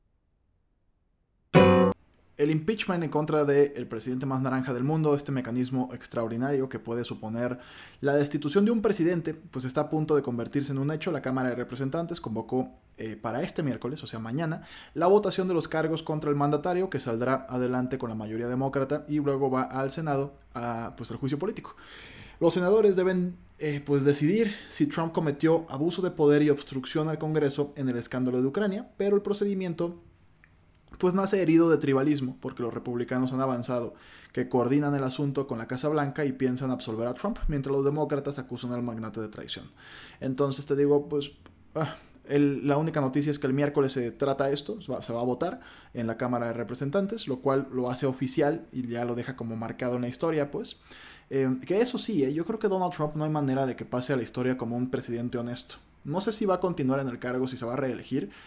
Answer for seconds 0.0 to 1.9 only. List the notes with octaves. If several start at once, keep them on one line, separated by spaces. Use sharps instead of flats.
G2 F#3 C4 B4